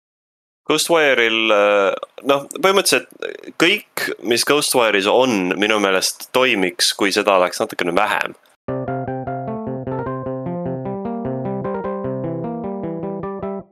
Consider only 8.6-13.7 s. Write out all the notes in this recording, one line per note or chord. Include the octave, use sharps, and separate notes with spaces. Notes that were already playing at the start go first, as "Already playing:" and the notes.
C3 D5
C3 F5
C3 G5
C3 F5
A3
C3
C3 A4
A#4
C3 C5
C3
F3
C3
G3
A#3
C3
G3
G3 C5
A#4
G3 C5
C3
E3
A#3
G3
E3
G3
G3 D5
G3 E5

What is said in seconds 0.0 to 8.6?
Ghostwire'il äh, noh, põhimõtteliselt kõik, mis Ghostwire'is on, minu meelest toimiks, kui seda oleks natukene vähem.